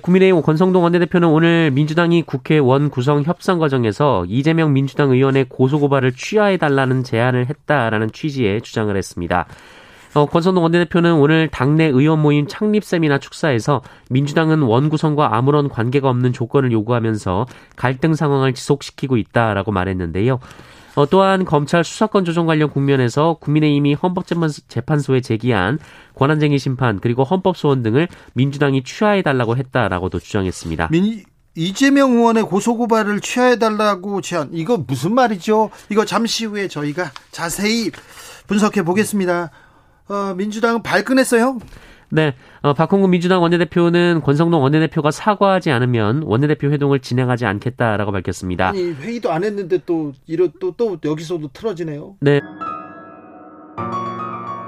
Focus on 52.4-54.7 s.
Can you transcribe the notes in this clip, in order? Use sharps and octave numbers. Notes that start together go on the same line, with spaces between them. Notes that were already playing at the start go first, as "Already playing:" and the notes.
Already playing: G2 D#3 F#3 G#6
E6
D#6
A#2 F#3 D6
C#6
C#6
D#6
D6
C#6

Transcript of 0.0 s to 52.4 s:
국민의힘 권성동 원내대표는 오늘 민주당이 국회 원 구성 협상 과정에서 이재명 민주당 의원의 고소고발을 취하해달라는 제안을 했다라는 취지의 주장을 했습니다. 어, 권성동 원내대표는 오늘 당내 의원 모임 창립 세미나 축사에서 민주당은 원 구성과 아무런 관계가 없는 조건을 요구하면서 갈등 상황을 지속시키고 있다라고 말했는데요. 어, 또한 검찰 수사권 조정 관련 국면에서 국민의힘이 헌법재판소에 제기한 권한쟁의 심판 그리고 헌법 소원 등을 민주당이 취하해 달라고 했다라고도 주장했습니다. 민... 이재명 의원의 고소고발을 취하해달라고 제안 이거 무슨 말이죠? 이거 잠시 후에 저희가 자세히 분석해 보겠습니다. 어, 민주당은 발끈했어요? 네, 어, 박홍근 민주당 원내대표는 권성동 원내대표가 사과하지 않으면 원내대표 회동을 진행하지 않겠다라고 밝혔습니다. 아니 회의도 안 했는데 또 이러 또또 여기서도 틀어지네요. 네,